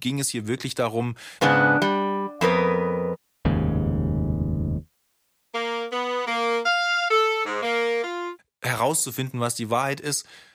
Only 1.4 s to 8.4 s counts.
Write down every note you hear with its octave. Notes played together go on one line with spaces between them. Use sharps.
G#2 C#3 B3 D4
G3
F2 B3 A#4 B4
F1 D#2 G#2 C#3
A#3
B3
A#3
F5
A4
G#2
A#3
F4